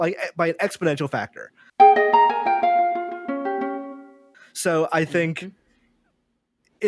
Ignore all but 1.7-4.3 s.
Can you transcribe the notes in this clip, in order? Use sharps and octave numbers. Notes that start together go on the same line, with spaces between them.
G#4 G5
G#4 D#5
G#4 A#5
A#4 G#5
F4 G5
F4 F5
F4
F4
F4
C#4
G4
C#4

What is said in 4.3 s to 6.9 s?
so i think Mm-hmm.